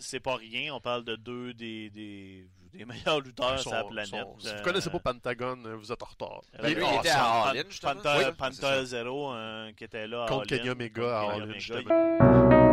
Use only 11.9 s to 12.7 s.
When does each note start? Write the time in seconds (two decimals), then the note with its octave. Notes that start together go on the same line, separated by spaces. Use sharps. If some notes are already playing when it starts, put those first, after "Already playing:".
Already playing: E4
12.20 C2 B2 F#3
12.51 D#4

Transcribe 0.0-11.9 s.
c'est pas rien. On parle de deux des, des, des meilleurs lutteurs sur la planète. sont- si vous connaissez pas Pentagon, vous êtes en retard. Ben, lui, il était à Pan- All In, justement. Panther, Oui, ça. Zero, euh, qui était là à Contre Omega Contre à Kenny All In, Omega, justement.